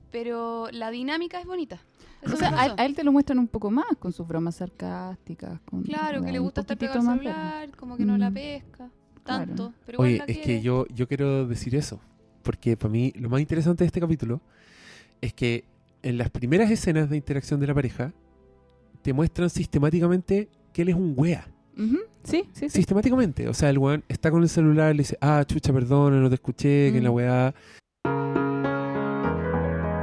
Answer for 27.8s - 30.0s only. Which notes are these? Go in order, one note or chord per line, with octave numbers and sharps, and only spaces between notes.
C#3 A#4
C#3
C#4
G#3
E2 A#4
B4
E2
C#5
G#3 D#5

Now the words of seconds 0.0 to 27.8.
pero la dinámica es bonita. Eso O sea, a, él te lo muestran un poco más con sus bromas sarcásticas. Con, Claro, que le gusta estar pegado al más celular, como que no la Mm. pesca tanto. Claro. Pero igual Oye, la es quiere. que yo, yo quiero decir eso. Porque para mí lo más interesante de este capítulo es que en las primeras escenas de interacción de la pareja te muestran sistemáticamente que él es un wea. Sí, sí, sí. Sistemáticamente. O sea, el weón está con el celular, le dice, ah, chucha, perdona, no te escuché, que Mm. la weá.